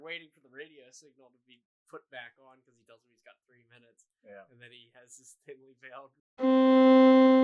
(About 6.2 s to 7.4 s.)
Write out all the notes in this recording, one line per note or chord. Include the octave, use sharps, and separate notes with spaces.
C4